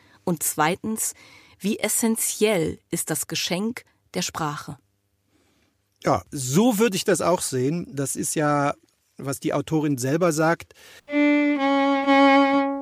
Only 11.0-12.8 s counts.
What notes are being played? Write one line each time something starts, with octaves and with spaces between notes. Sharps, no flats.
D4
C#4
C#4